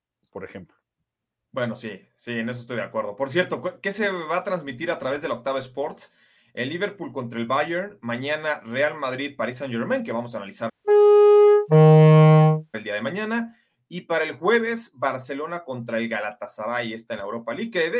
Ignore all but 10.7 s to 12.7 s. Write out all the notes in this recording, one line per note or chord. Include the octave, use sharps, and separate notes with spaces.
G#4
D#3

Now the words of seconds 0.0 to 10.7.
por ejemplo. Bueno, sí, sí, en eso estoy de acuerdo. Por cierto, ¿qué se va a transmitir a través de la Octava Sports? El Liverpool contra el Bayern, mañana Real Madrid, París Saint Germain, que vamos a analizar